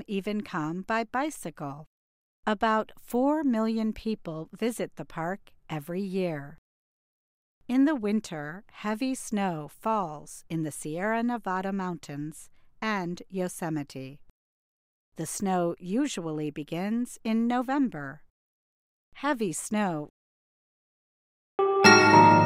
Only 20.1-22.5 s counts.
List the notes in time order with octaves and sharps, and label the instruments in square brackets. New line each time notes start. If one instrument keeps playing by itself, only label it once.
[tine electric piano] G4
[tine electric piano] G#2 [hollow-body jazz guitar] G#3 F#4 [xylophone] A5 F6 A#6
[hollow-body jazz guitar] A#2 D#3 F3 [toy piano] A#5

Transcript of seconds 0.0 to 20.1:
even come by bicycle. About 4 million people visit the park every year. In the winter, heavy snow falls in the Sierra Nevada mountains and Yosemite. The snow usually begins in November. Heavy snow